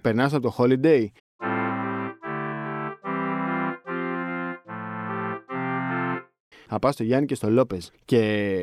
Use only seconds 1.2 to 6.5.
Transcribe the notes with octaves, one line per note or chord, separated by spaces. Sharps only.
A2 G3 C4 F4 A4
G4
D3 A3 E4 G4
G4
E3 G3 C4 G4
F4
F3 C4 F4 G4
F4
A2 F3 A3
G4
C3 F3 C4 G4
F4 A4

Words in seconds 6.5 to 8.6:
θα πας στο Γιάννη και στο Λόπε. Και